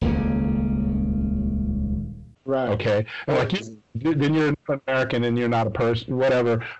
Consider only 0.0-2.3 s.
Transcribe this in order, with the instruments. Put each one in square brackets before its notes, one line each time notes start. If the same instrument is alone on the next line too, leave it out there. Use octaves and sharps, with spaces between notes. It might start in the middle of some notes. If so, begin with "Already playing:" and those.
[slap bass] D#1 C#2 C#3 A#3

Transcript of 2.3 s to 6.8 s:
Right. Okay. And like you, then you're an American and you're not a person, whatever.